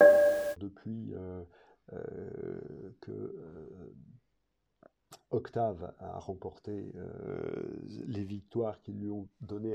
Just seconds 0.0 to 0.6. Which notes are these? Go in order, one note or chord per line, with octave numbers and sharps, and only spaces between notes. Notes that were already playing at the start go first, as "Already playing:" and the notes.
D5